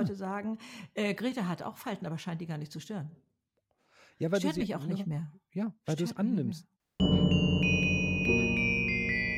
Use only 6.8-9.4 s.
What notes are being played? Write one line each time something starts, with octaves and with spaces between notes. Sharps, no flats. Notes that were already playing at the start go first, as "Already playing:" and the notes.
F#1 F2 D3 F#7
F7
D#7
D#7
B1 A#2 F#3 A#3 D#7
D7
C7
B6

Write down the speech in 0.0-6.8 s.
Leute sagen, äh, Greta hat auch Falten, aber scheint die gar nicht zu stören. Ja, weil Stört du mich auch nicht mehr. Ja, weil du es annimmst.